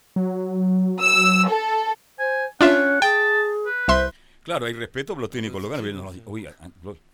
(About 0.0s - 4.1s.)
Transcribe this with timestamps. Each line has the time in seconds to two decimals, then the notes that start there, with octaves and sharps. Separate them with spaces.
0.16 F#3
1.00 E6
1.47 A4
2.19 C5 G#5
2.61 C#4 D4 F4 E5 F#5
3.02 G#4 G5 A5
3.66 B4
3.88 C2 C5 E5 C6